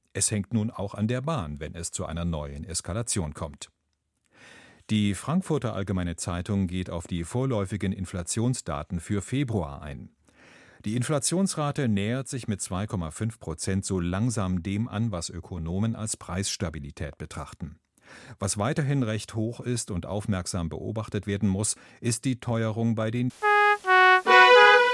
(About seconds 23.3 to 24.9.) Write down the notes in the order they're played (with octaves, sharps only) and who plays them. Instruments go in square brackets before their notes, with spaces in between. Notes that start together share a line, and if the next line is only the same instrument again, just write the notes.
[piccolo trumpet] G#4
F#4
[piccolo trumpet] F#4 [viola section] B4
[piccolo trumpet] G#4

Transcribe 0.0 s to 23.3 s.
Es hängt nun auch an der Bahn, wenn es zu einer neuen Eskalation kommt. Die Frankfurter Allgemeine Zeitung geht auf die vorläufigen Inflationsdaten für Februar ein. Die Inflationsrate nähert sich mit 2,5 Prozent so langsam dem an, was Ökonomen als Preisstabilität betrachten. Was weiterhin recht hoch ist und aufmerksam beobachtet werden muss, ist die Teuerung bei den